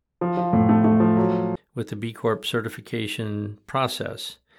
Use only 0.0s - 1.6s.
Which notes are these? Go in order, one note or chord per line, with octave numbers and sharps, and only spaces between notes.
F3
F3
A2
A3
A3
F3
F#3